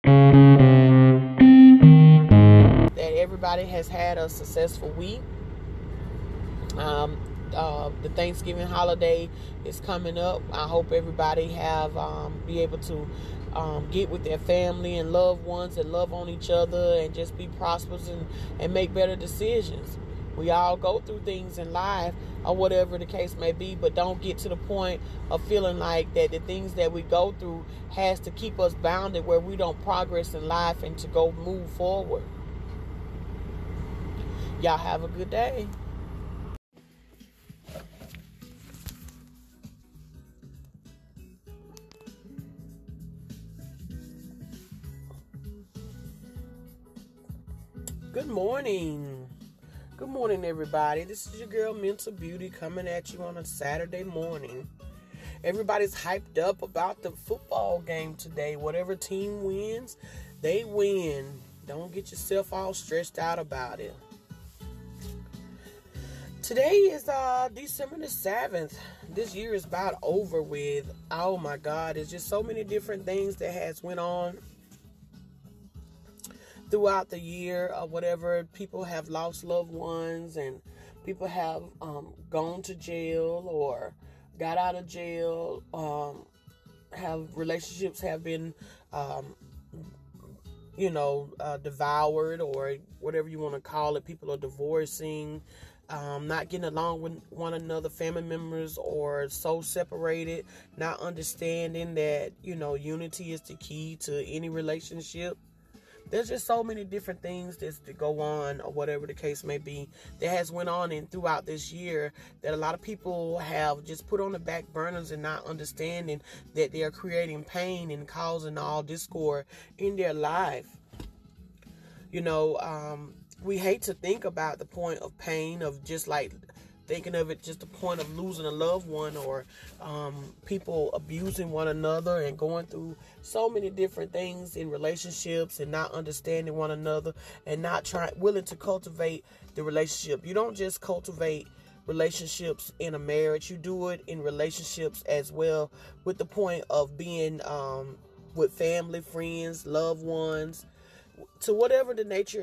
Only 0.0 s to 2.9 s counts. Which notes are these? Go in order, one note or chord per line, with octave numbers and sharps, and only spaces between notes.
C#3
C#3
C3
C4
D#3
G#2
D1